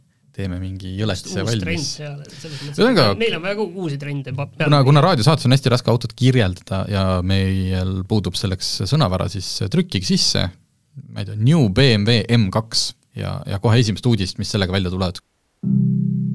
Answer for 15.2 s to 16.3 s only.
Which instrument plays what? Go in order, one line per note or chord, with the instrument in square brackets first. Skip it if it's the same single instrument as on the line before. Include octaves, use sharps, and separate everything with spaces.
[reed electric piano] C3 E3 G3